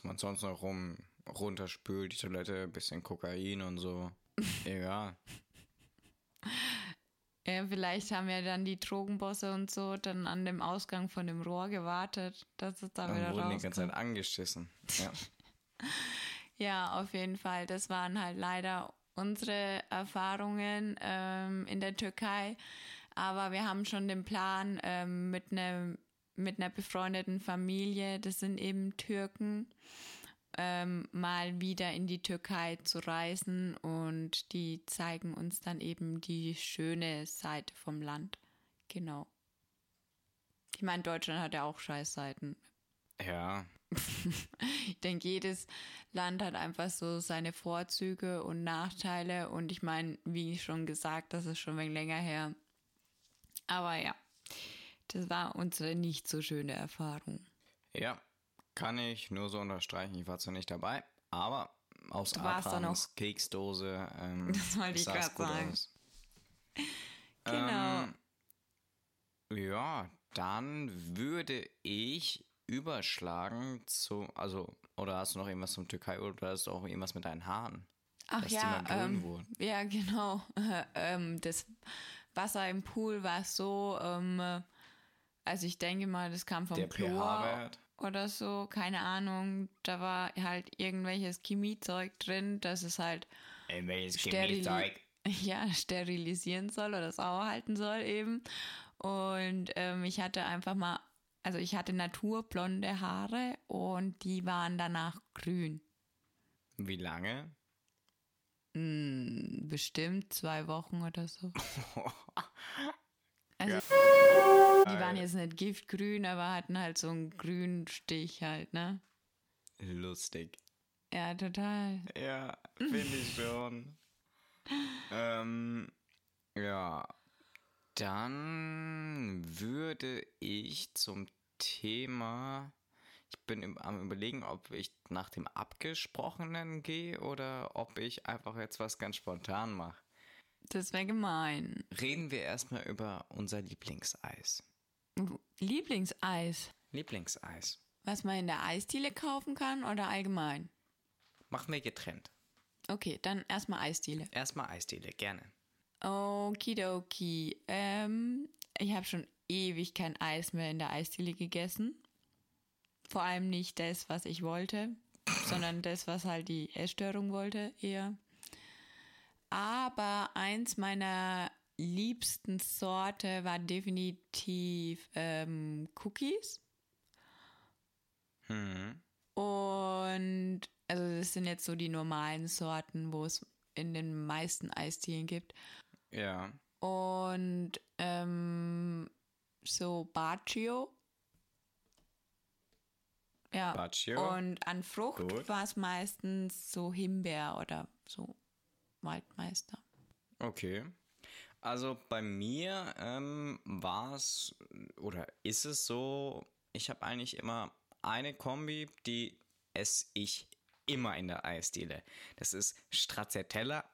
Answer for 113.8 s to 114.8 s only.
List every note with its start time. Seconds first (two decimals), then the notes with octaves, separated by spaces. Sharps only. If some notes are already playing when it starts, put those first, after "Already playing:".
113.92 C#5
114.33 G4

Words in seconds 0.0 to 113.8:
man sonst noch rum runterspült, die Toilette, bisschen Kokain und so. Egal. Ja, vielleicht haben ja dann die Drogenbosse und so dann an dem Ausgang von dem Rohr gewartet, dass es da Dann wieder wurden die ganze. Zeit angeschissen. Ja. Ja, auf jeden Fall. Das waren halt leider unsere Erfahrungen ähm, in der Türkei. Aber wir haben schon den Plan ähm, mit einer mit einer befreundeten Familie, das sind eben Türken, ähm, mal wieder in die Türkei zu reisen und die zeigen uns dann eben die schöne Seite vom Land. Genau. Ich meine, Deutschland hat ja auch Scheißseiten. ja. Ich denke, jedes Land hat einfach so seine Vorzüge und Nachteile. Und ich meine, wie schon gesagt, das ist schon ein wenig länger her. Aber ja, das war unsere nicht so schöne Erfahrung. Ja, kann ich nur so unterstreichen. Ich war zwar nicht dabei, aber aus Du noch. Keksdose ähm, Das wollte ich gut sagen. aus. Genau. Ähm, Ja, dann würde ich überschlagen zu, also, oder hast du noch irgendwas zum Türkei oder hast du auch irgendwas mit deinen Haaren? Ach dass die ja, mal ähm, wurden. ja, genau. ähm, das Wasser im Pool war so, ähm, also ich denke mal, das kam vom Der Chlor pH-Wert. Oder so, keine Ahnung. Da war halt irgendwelches Chemiezeug drin, das es halt In welches sterili ja, sterilisieren soll oder sauer halten soll eben. Und ähm, ich hatte einfach mal, also ich hatte naturblonde Haare und die waren danach grün. Wie lange? Bestimmt zwei Wochen oder so. Also